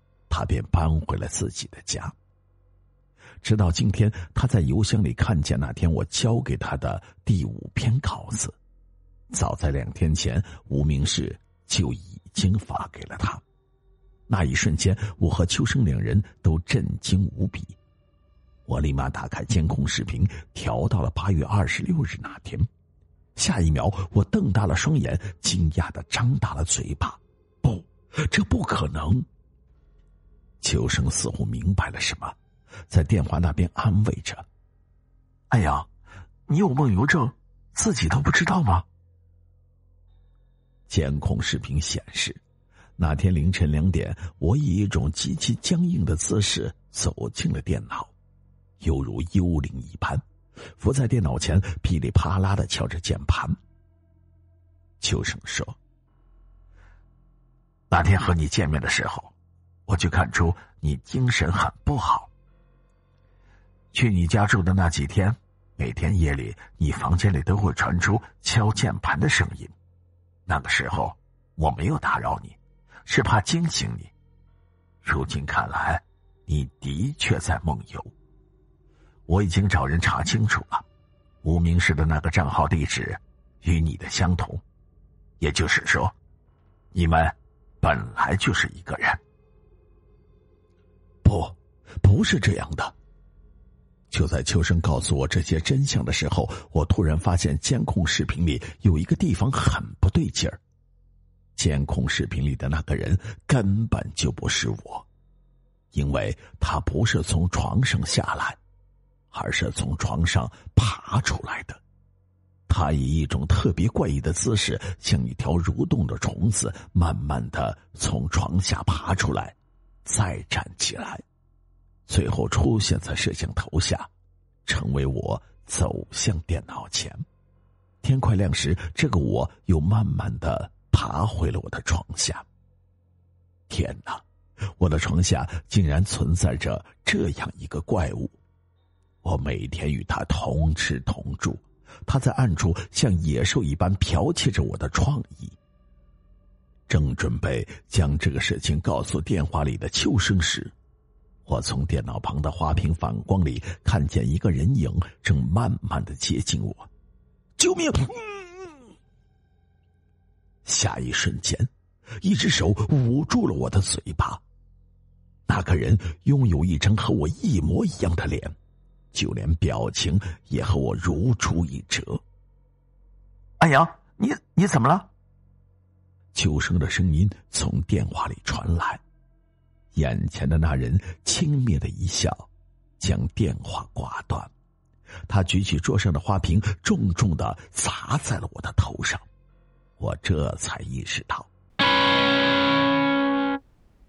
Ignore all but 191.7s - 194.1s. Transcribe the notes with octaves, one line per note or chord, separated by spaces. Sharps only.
C#4 B4